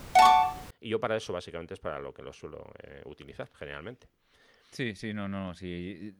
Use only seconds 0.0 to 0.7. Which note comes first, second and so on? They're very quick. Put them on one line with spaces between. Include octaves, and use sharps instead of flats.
F#5 A5 C#6 D6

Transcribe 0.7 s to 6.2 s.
Y yo para eso básicamente es para lo que lo suelo eh, utilizar generalmente. Sí, sí, no, no, sí.